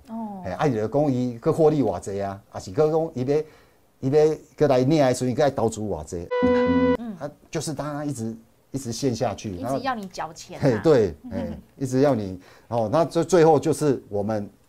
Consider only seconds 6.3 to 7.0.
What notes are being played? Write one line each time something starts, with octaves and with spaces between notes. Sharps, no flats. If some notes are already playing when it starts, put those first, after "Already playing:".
Already playing: B4
B3
F2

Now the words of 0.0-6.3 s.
哦，哎，啊，伊就讲伊去获利偌济啊，啊是个讲伊要伊要个来捏来，所以个来投资偌济。